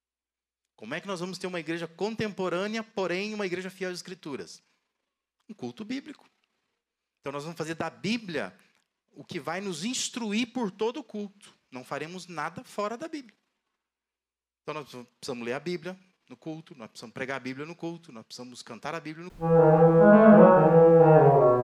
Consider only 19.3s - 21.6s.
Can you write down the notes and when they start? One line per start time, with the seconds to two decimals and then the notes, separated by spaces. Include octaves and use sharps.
19.40 E3
19.57 D#3
19.71 E3
19.84 E3
20.00 G#3
20.11 A3
20.25 G#3
20.32 E3
20.38 F#3
20.56 D#3
20.64 E3
20.83 E3
21.00 D#3
21.19 C#3
21.36 B2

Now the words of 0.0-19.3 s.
Como é que nós vamos ter uma igreja contemporânea, porém uma igreja fiel às Escrituras? Um culto bíblico. Então, nós vamos fazer da Bíblia o que vai nos instruir por todo o culto. Não faremos nada fora da Bíblia. Então, nós precisamos ler a Bíblia, no culto, nós precisamos pregar a Bíblia no culto, nós precisamos cantar a Bíblia no